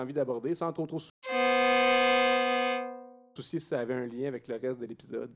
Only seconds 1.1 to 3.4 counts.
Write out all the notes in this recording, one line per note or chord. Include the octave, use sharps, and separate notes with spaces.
B3 C5